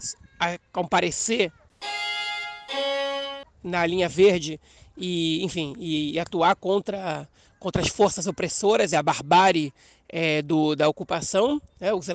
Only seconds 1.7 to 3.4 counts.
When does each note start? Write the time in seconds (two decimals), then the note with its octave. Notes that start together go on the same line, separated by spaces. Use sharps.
1.82 G#4 F5
2.68 C#4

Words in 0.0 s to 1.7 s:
a, comparecer